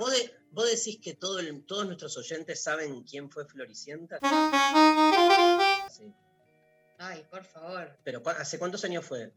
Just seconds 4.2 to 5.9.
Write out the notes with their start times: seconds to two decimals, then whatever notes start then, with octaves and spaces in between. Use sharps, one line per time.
4.24 C#4
4.31 D#4
4.53 C#4
4.74 D#4
4.95 D#4
5.12 G4
5.17 F4
5.30 G4
5.38 F4
5.59 G4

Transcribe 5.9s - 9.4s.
Sí. Ay, por favor. Pero ¿cu- ¿hace cuántos años fue?